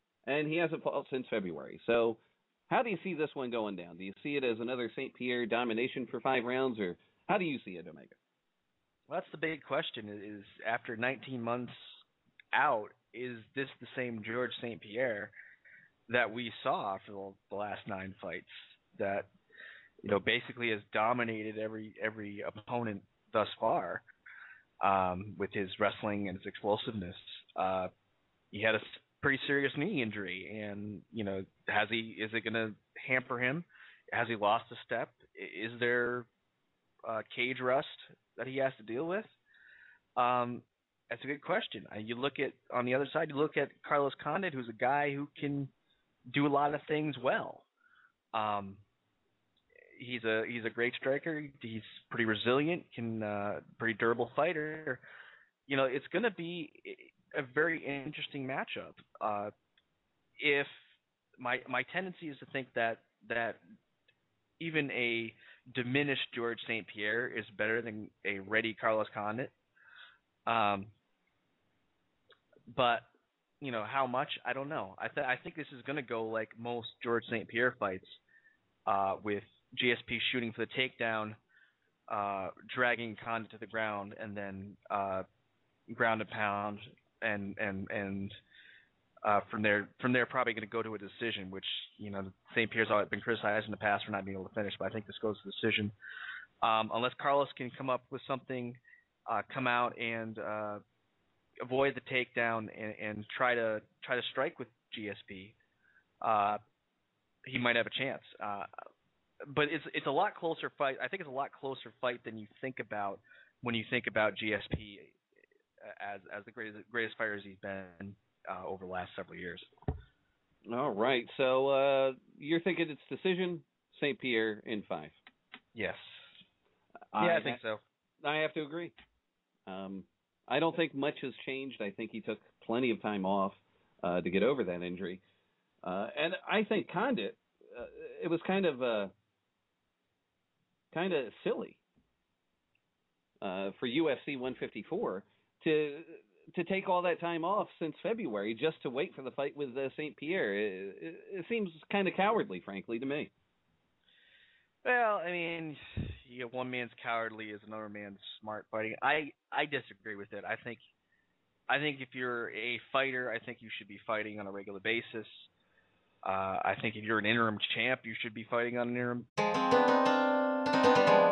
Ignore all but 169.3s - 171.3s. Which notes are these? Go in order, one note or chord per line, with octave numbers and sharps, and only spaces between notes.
F3 G#3
G#3 C4
B3 D4
C4 D#4
D4 F4
D4
C4 D#4
B3 D4
G3 B3
F3 G#3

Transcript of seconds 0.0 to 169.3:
and he hasn't fought since February. So, how do you see this one going down? Do you see it as another St. Pierre domination for five rounds, or how do you see it, Omega? Well, that's the big question. Is after 19 months out, is this the same George St. Pierre that we saw for the, the last nine fights? That you know basically has dominated every every opponent thus far um, with his wrestling and his explosiveness. Uh, he had a pretty serious knee injury, and you know, has he? Is it going to hamper him? Has he lost a step? Is there uh, cage rust that he has to deal with? Um, that's a good question. Uh, you look at on the other side, you look at Carlos Condit, who's a guy who can do a lot of things well. Um, he's a he's a great striker. He's pretty resilient, can uh, pretty durable fighter. You know, it's going to be a very interesting matchup. Uh, if my my tendency is to think that that even a diminished George St. Pierre is better than a ready Carlos Condit. Um, but you know how much I don't know. I th- I think this is going to go like most George St. Pierre fights, uh, with GSP shooting for the takedown, uh, dragging Condit to the ground, and then uh, ground and pound, and and and uh, from there from there probably going to go to a decision, which you know St. Pierre's always been criticized in the past for not being able to finish, but I think this goes to decision. Um, unless Carlos can come up with something, uh, come out and uh, avoid the takedown and, and try to try to strike with GSP, uh, he might have a chance. Uh, but it's it's a lot closer fight. I think it's a lot closer fight than you think about when you think about GSP as as the greatest greatest fighter he's been uh, over the last several years. All right. So uh, you're thinking it's decision St. Pierre in five? Yes. Yeah, I think so. I have to agree. Um, I don't think much has changed. I think he took plenty of time off uh, to get over that injury, uh, and I think Condit. Uh, it was kind of uh, kind of silly uh, for UFC 154 to to take all that time off since February just to wait for the fight with uh, St. Pierre. It, it, it seems kind of cowardly, frankly, to me. Well, I mean, you know, one man's cowardly is another man's smart fighting. I I disagree with it. I think I think if you're a fighter, I think you should be fighting on a regular basis. Uh, I think if you're an interim champ, you should be fighting on an interim